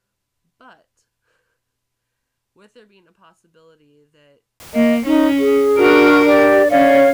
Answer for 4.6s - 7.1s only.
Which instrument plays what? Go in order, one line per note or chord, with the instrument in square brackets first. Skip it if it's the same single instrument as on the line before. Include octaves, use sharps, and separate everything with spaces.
[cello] A#3 [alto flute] D#5
[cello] C#4 [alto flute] D#4
[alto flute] G#4
[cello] D4 A#4 [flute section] F#4 F6
[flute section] G4 [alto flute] D5
[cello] C#4 [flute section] C#5 F5 [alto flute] D5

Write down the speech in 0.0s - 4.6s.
But with there being a possibility that